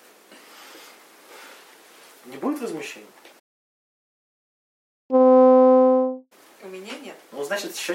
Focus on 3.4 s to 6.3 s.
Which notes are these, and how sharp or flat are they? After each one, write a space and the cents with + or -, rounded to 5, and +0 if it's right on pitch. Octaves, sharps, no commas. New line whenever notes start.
C4 -30